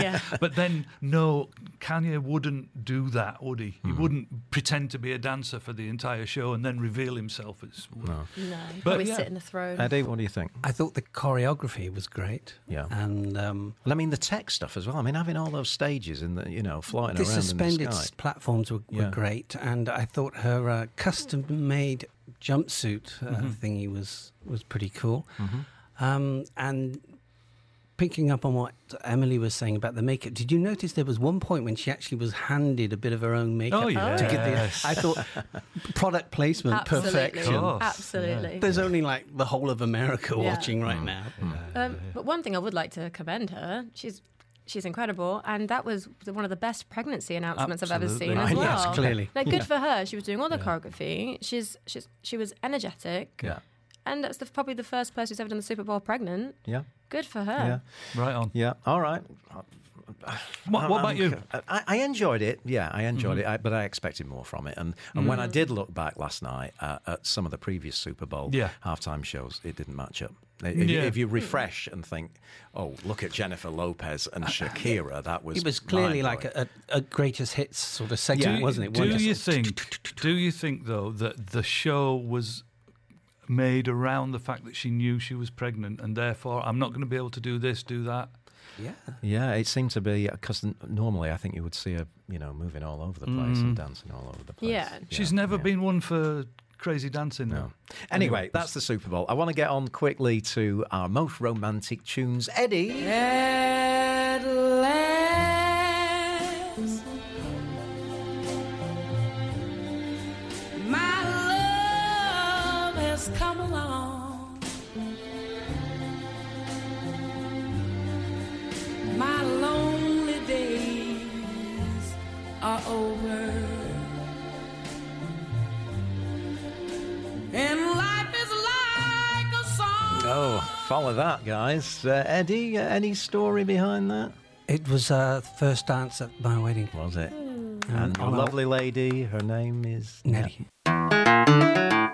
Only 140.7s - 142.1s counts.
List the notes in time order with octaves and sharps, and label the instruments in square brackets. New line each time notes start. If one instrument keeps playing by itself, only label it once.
[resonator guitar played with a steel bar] E2
G#3
A#2
D3
E4
F#3
A2